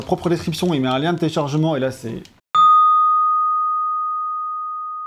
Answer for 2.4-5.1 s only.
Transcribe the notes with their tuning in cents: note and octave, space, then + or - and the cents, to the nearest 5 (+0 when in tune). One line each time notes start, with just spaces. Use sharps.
D#6 -5